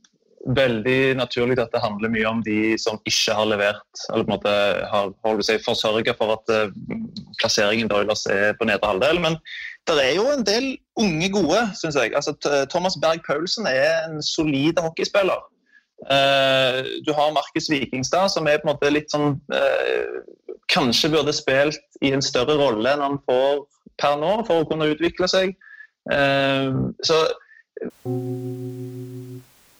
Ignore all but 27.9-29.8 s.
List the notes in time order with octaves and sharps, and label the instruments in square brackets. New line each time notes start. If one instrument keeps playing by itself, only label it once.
[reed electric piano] B2 C4 F#4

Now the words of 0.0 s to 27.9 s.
veldig naturlig at det handler mye om de som ikke har levert, eller på en måte har seg forsørga for at uh, plasseringen Oilers er på nedre halvdel. Men det er jo en del unge gode, syns jeg. Altså, Thomas Berg Paulsen er en solid hockeyspiller. Uh, du har Markus Vikingstad, som er på en måte litt sånn uh, Kanskje burde spilt i en større rolle enn han får per nå, for å kunne utvikle seg. så